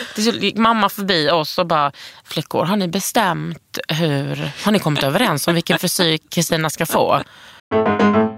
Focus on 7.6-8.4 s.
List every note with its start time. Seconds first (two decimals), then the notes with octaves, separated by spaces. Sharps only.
7.71 A2 A3
7.86 G#2 G#3
7.99 G#2 G#3
8.13 A2 A3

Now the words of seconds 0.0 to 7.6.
Till gick mamma förbi oss och bara, flickor har ni bestämt hur, har ni kommit överens om vilken frisyr Kristina ska få?